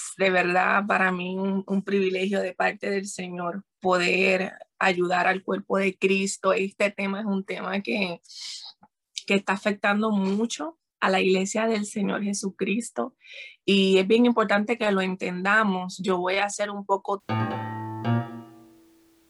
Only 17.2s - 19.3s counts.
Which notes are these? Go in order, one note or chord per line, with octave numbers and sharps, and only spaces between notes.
A2
G2
A2
A#2